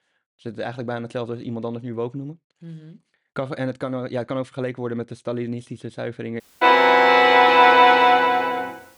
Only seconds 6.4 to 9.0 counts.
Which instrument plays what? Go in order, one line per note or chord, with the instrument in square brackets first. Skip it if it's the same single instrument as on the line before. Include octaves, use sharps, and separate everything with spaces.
[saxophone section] F#2 A#2 C4 E4 B4 F#5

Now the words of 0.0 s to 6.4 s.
Dus het is eigenlijk bijna hetzelfde als iemand anders nu woke noemen. Mhm. Kan, en het kan, ook- ja, het kan ook vergeleken worden met de Stalinistische zuiveringen